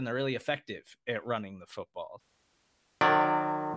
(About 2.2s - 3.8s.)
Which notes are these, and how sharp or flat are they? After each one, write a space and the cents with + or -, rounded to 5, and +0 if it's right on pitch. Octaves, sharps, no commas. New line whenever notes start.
D#3 -40 F#3 -35 D5 -5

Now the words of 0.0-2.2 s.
and they're really effective at running the football.